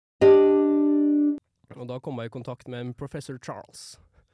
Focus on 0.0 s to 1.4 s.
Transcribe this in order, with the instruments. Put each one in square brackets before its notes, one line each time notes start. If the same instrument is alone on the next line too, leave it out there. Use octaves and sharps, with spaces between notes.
[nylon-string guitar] D4 G4 D5 D#5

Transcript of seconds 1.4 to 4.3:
Og da kom jeg i kontakt med en professor Charles.